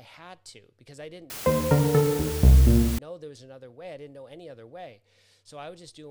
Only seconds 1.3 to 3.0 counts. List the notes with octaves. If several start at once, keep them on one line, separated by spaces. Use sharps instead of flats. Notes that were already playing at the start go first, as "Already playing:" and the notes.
D#2 C5
D3 A#4
D3 A4
D#2
C2
A#2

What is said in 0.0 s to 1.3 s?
had to, because I didn't